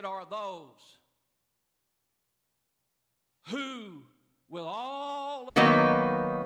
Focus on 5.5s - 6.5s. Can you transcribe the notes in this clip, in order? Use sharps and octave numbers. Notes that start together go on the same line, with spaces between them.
D#3 F#3 A#3 B3 D#4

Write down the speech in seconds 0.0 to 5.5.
are those who, with all